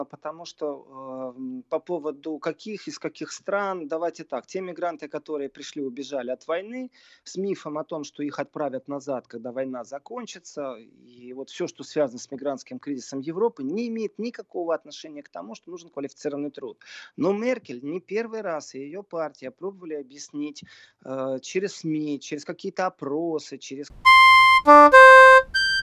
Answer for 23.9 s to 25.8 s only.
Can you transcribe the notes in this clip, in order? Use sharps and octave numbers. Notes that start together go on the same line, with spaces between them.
C6
D4
C5
G6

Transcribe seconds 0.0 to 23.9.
потому что э, по поводу каких, из каких стран, давайте так, те мигранты, которые пришли, убежали от войны, с мифом о том, что их отправят назад, когда война закончится, и вот все, что связано с мигрантским кризисом Европы, не имеет никакого отношения к тому, что нужен квалифицированный труд. Но Меркель не первый раз и ее партия пробовали объяснить э, через СМИ, через какие-то опросы, через